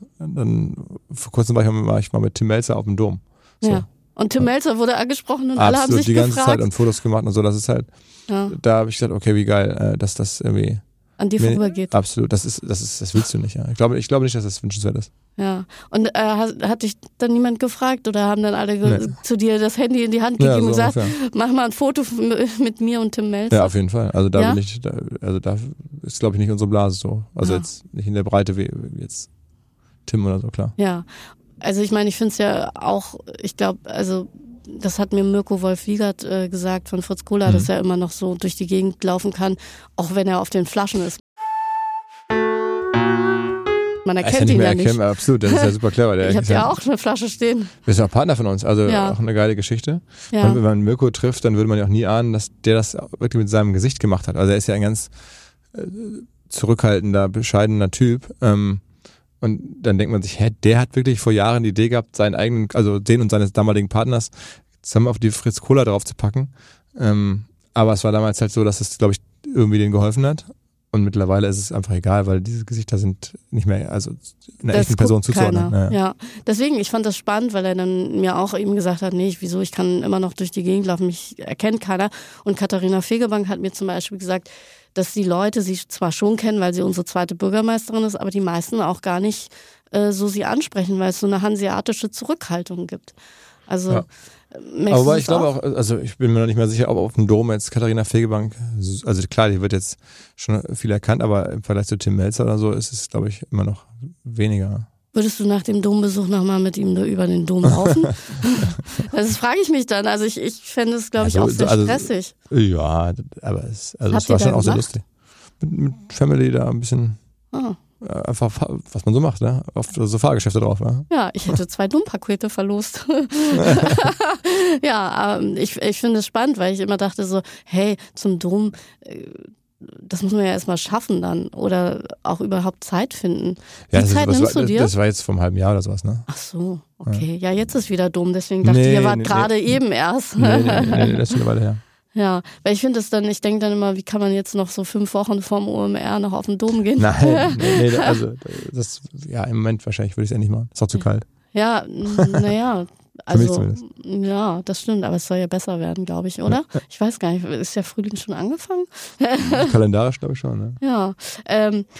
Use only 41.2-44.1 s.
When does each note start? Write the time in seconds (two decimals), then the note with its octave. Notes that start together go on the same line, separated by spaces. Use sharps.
41.39 A5
42.30 A3 F#4
42.94 A#2
43.66 G#4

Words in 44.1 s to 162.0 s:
Man Er erkennt ja ihn ja nicht. erkennbar, absolut. Das ist ja super clever. Ich habe ja auch eine Flasche stehen. Wir sind auch Partner von uns, also Ja. auch eine geile Geschichte. Ja, Und wenn man Mirko trifft, dann würde man ja auch nie ahnen, dass der das wirklich mit seinem Gesicht gemacht hat. Also er ist ja ein ganz äh, zurückhaltender, bescheidener Typ. Ähm, und dann denkt man sich, hä, der hat wirklich vor Jahren die Idee gehabt, seinen eigenen, also den und seines damaligen Partners zusammen auf die Fritz Cola drauf zu packen. Ähm, aber es war damals halt so, dass es, glaube ich, irgendwie denen geholfen hat. Und mittlerweile ist es einfach egal, weil diese Gesichter sind nicht mehr, also einer das echten Person zuzuordnen. Ja. deswegen, ich fand das spannend, weil er dann mir auch eben gesagt hat, nee, ich- wieso, ich kann immer noch durch die Gegend laufen, mich erkennt keiner. Und Katharina Fegebank hat mir zum Beispiel gesagt, dass die Leute sie zwar schon kennen, weil sie unsere zweite Bürgermeisterin ist, aber die meisten auch gar nicht äh, so sie ansprechen, weil es so eine hanseatische Zurückhaltung gibt. Also Ja. Merkst Aber ich glaube auch, also ich bin mir noch nicht mehr sicher, ob auf dem Dom jetzt Katharina Fegebank, also klar, die wird jetzt schon viel erkannt, aber im Vergleich zu Tim Melzer oder so ist es, glaube ich, immer noch weniger. Würdest du nach dem Dombesuch nochmal mit ihm da über den Dom laufen? das frage ich mich dann. Also ich, ich fände es, glaube ich, Also- auch sehr also- stressig. Ja, aber es, also es war schon auch sehr gemacht? lustig. Mit, mit Family da ein bisschen Ah. Einfach, fa- was man so macht, ne? Auf so Fahrgeschäfte drauf, ja. Ja, ich hätte zwei Dommpakete verlost. ja, ähm, ich, ich finde es spannend, weil ich immer dachte so, hey, zum Dom, äh, das muss man ja erstmal schaffen dann oder auch überhaupt Zeit finden. Wie ja das, ist- Zeit das, nimmst war, du dir? das war jetzt einem halben Jahr oder sowas, ne? Ach so, okay. Ja, jetzt ist wieder Dom, deswegen dachte ich, Nee, ihr wart nee, gerade nee. eben erst. Nee, nee, nee, nee, das ist schon eine Weile her. Ja, weil ich finde das dann, ich denke dann immer, wie kann man jetzt noch so fünf Wochen vorm OMR noch auf den Dom gehen? Nein, nee, nee, also das, ja, im Moment wahrscheinlich würde ich es ja nicht machen. Ist auch zu kalt. Ja, naja. Also, ja, das stimmt, aber es soll ja besser werden, glaube ich, oder? Ich weiß gar nicht, ist der Frühling schon angefangen? Kalendarisch glaube ich schon, ne? Ja, ähm,